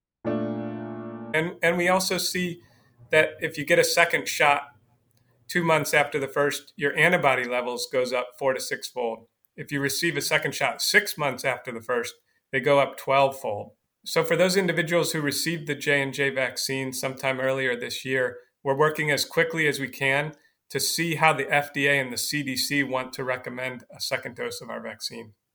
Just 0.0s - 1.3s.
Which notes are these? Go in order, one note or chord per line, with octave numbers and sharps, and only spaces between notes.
A#2 A3 D4 F4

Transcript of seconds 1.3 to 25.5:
And, and we also see that if you get a second shot two months after the first, your antibody levels goes up four to six fold. If you receive a second shot six months after the first, they go up 12 fold. So for those individuals who received the J&J vaccine sometime earlier this year, we're working as quickly as we can to see how the FDA and the CDC want to recommend a second dose of our vaccine.